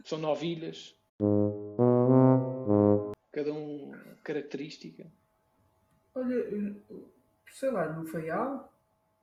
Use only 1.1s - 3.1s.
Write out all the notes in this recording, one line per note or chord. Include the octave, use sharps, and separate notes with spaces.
G#2
B2
C3
G#2